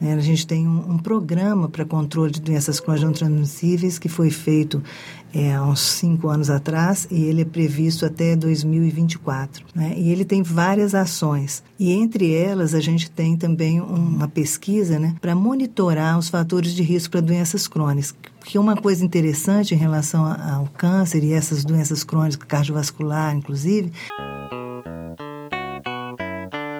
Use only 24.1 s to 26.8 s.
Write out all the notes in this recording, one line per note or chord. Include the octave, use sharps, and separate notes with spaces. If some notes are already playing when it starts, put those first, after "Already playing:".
Already playing: G#4
C#2
B2
E2
D3
C#2 F#4
B2 F#4
F#2 E4
D3 D4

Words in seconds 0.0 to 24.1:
Né? A gente tem um, um programa para controle de doenças crônicas não transmissíveis que foi feito é, há uns cinco anos atrás e ele é previsto até 2024. Né? E ele tem várias ações. E entre elas, a gente tem também uma pesquisa né, para monitorar os fatores de risco para doenças crônicas. Porque uma coisa interessante em relação ao câncer e essas doenças crônicas cardiovascular, inclusive,